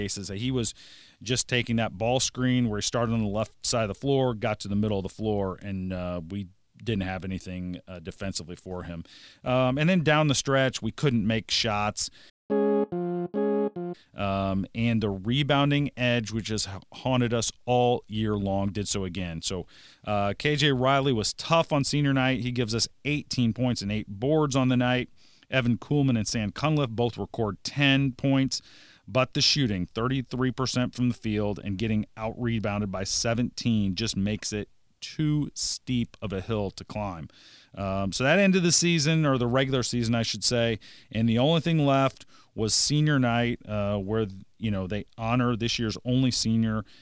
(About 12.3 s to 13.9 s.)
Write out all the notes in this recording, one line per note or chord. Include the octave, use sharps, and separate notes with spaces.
G#3 C#4 G#4
F3
G#3 C#4 G#4
F3